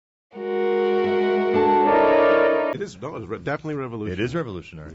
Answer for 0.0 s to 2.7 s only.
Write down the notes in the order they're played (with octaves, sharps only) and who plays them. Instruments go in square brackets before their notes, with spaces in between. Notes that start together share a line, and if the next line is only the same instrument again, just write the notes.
[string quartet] G#3 F#4 A#4
[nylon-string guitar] E5
D4 A4 A5
[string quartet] D#4 E4 C#5 [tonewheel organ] A#4 D5